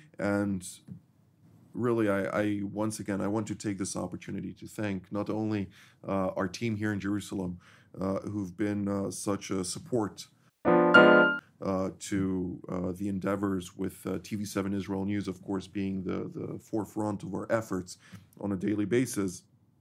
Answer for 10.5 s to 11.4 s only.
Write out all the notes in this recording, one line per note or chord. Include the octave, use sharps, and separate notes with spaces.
F3 B3 D4
F3 G#3 B3 D4 F6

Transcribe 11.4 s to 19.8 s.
uh, to uh, the endeavors with uh, TV7 Israel News, of course, being the the forefront of our efforts on a daily basis,